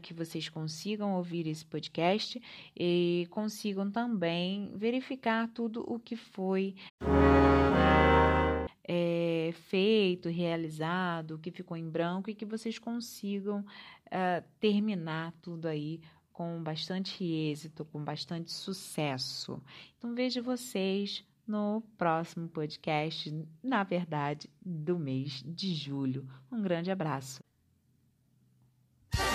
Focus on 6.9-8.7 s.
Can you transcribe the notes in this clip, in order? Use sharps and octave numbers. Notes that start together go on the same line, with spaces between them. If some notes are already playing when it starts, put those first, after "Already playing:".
D#2 C#3 F#3 C#4
D#2 D#3 F#3 C4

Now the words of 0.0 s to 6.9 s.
que vocês consigam ouvir esse podcast e consigam verificar tudo o que foi